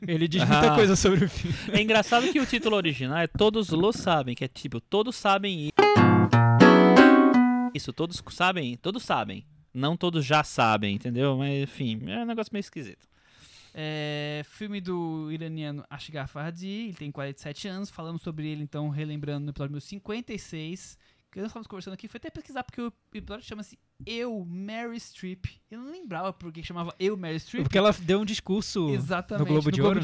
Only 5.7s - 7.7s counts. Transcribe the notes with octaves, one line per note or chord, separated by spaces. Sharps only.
G4 G#4
G#2 B2 F3
A#2
F#3 B3 C#4 D4 E4 G#4
C4 C#4 D#4 F#4 G4
B3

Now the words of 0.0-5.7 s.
Ele diz Ah. muita coisa sobre o filme. É engraçado que o título original é Todos lo sabem, que é tipo, todos sabem